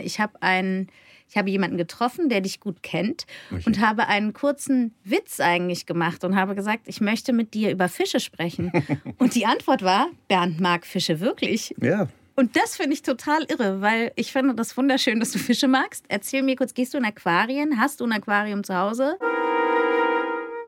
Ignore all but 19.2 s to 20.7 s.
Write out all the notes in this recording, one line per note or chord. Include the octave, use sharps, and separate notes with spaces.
B3 C4 D#4 E4 G#4 A#4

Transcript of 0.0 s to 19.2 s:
Ich habe einen ich habe jemanden getroffen, der dich gut kennt okay. und habe einen kurzen Witz eigentlich gemacht und habe gesagt, ich möchte mit dir über Fische sprechen. und die Antwort war, Bernd mag Fische wirklich. Ja. Und das finde ich total irre, weil ich finde das wunderschön, dass du Fische magst. Erzähl mir kurz, gehst du in Aquarien? Hast du ein Aquarium zu Hause?